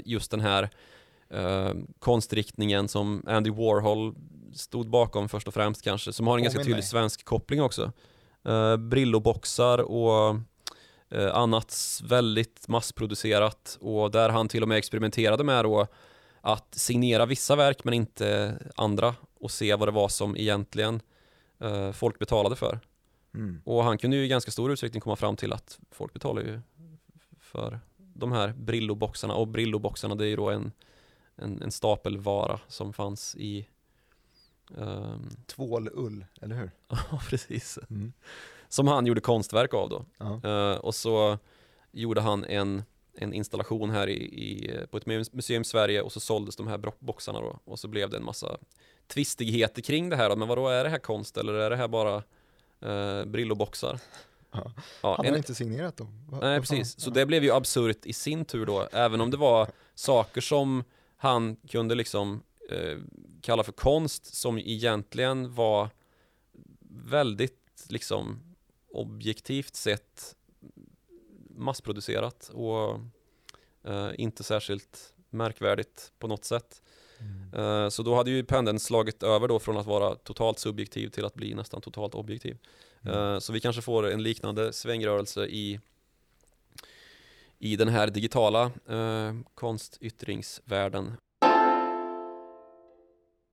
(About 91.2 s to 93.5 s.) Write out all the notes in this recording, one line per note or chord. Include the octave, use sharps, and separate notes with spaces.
C4 E4 F4 A4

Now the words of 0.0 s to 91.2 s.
just den här eh, konstriktningen som Andy Warhol stod bakom först och främst kanske, som har en ganska Påminn tydlig svensk koppling också. Uh, Brilloboxar och eh, annat väldigt massproducerat och där han till och med experimenterade med då att signera vissa verk men inte andra och se vad det var som egentligen folk betalade för. Mm. Och han kunde ju i ganska stor utsträckning komma fram till att folk betalar ju för de här Brillo-boxarna och Brillo-boxarna det är ju då en, en, en stapelvara som fanns i ehm, Tvålull, eller hur? Ja, precis. Mm. Som han gjorde konstverk av då. Eh, och så gjorde han en, en installation här i, i, på ett mu- museum i Sverige och så såldes de här boxarna då. Och så blev det en massa tvistigheter kring det här då. Men vad då är det här konst eller är det här bara eh, Brillo-boxar? Ja. Ja, Hade han inte signerat dem? Va- Nej precis, så det blev ju absurt i sin tur då, även om det var saker som han kunde liksom eh, kalla för konst som egentligen var väldigt liksom objektivt sett massproducerat och eh, inte särskilt märkvärdigt på något sätt. Mm. Eh, Så då hade ju pendeln slagit över då från att vara totalt subjektiv till att bli nästan totalt objektiv. Mm. Eh, Så vi kanske får en liknande svängrörelse i, i den här digitala eh, konstyttringsvärlden